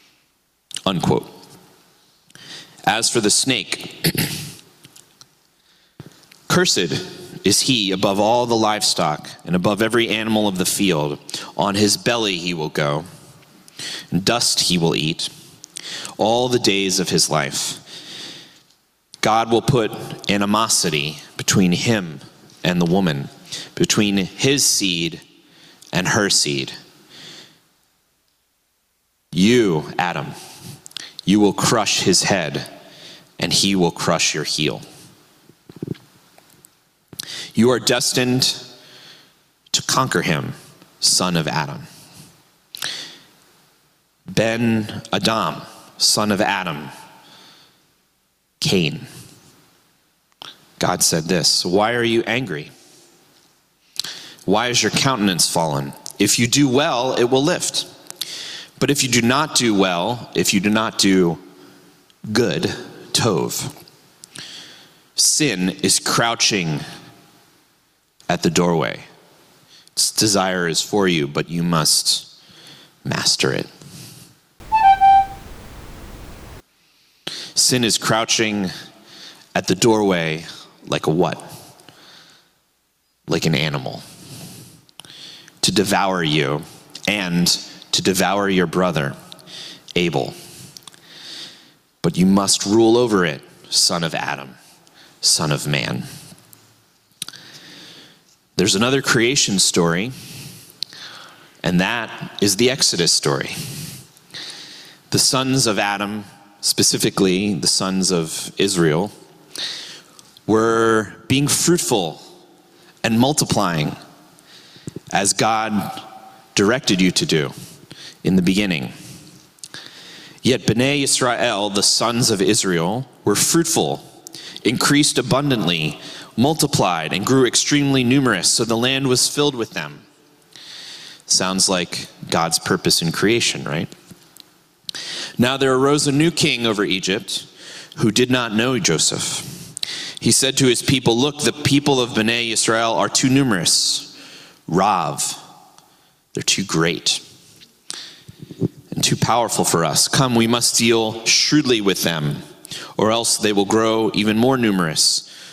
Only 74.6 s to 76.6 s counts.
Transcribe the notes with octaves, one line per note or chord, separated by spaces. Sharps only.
A5
G5
G5